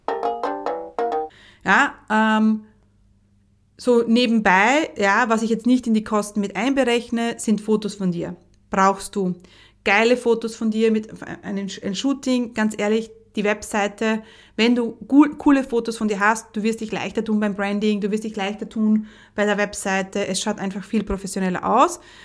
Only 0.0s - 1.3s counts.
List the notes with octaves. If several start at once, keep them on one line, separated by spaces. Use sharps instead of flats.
G3 A3 A#4
A#3 G#4
G3 D4 C5
E3 F#3 G3
A#3 E4 F#4
D#3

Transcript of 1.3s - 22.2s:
Ja, ähm, so nebenbei, ja, was ich jetzt nicht in die Kosten mit einberechne, sind Fotos von dir. Brauchst du geile Fotos von dir mit einem ein Shooting, ganz ehrlich, die Webseite, wenn du coole Fotos von dir hast, du wirst dich leichter tun beim Branding, du wirst dich leichter tun bei der Webseite, es schaut einfach viel professioneller aus.